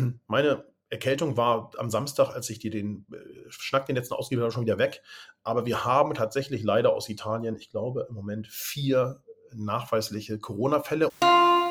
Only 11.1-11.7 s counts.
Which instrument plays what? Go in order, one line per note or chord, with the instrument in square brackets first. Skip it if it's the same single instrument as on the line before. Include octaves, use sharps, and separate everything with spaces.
[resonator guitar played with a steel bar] F4